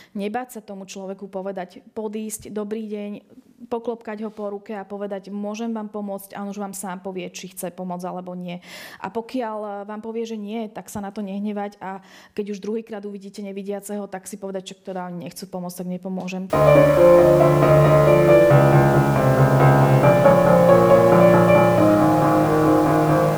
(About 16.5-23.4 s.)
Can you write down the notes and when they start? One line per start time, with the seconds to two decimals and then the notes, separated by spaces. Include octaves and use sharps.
16.53 D2 D#5
16.67 D5
16.75 D3 C#5
16.97 F3 C5
17.18 D2 D#5
17.40 D2 E5
17.62 D2 D#5
17.84 D2 D#5
18.06 F3 D5
18.28 E3 D5
18.50 C#2
18.72 C#2
18.94 C#2
19.16 C3
19.37 C#2
19.60 C#2
19.81 C3
20.03 A#1 D5
20.24 A#1 C#5
20.46 A#1 C5
20.68 A#2 C#5
20.90 A#2 C#5
21.12 A#1
21.20 D5
21.34 A#1
21.48 D5
21.55 A#1
21.78 G#2 D#5
21.99 G#1
22.22 G#1
22.43 D#3
22.65 G#1
22.86 G#1
23.09 G#1